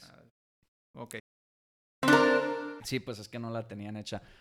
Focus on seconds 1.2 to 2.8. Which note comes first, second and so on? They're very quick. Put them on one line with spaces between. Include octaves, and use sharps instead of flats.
C4 D4 A#4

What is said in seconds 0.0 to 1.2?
¿Sí? Ok.